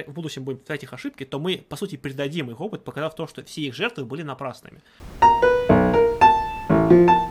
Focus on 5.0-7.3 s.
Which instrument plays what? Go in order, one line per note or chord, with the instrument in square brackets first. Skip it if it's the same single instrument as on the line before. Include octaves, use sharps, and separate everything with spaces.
[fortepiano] A#5
B4
B1
A#4
A5
A1
F3
A5